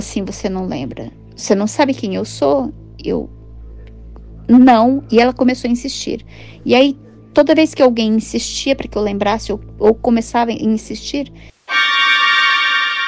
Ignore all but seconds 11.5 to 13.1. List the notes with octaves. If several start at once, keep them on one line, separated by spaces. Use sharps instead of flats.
C#6 D6 F6 G6 A6 A#6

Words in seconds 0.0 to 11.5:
assim você não lembra? Você não sabe quem eu sou? Eu não. E ela começou a insistir. E aí toda vez que alguém insistia para que eu lembrasse ou, ou, começava a insistir,